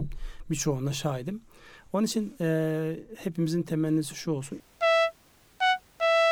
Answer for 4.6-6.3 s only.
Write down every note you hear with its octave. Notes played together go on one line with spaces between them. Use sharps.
E5
F#5
E5